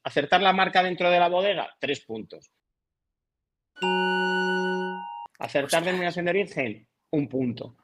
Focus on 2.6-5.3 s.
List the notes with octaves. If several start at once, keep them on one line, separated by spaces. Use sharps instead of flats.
F#3 G#5 A#5 F#6 F7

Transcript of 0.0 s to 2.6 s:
Acertar la marca dentro de la bodega, tres puntos.